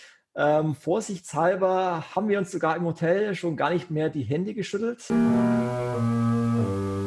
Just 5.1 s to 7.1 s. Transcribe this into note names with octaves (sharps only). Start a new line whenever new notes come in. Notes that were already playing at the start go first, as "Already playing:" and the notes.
Already playing: E3 G3 A#3
B2
A#2
G2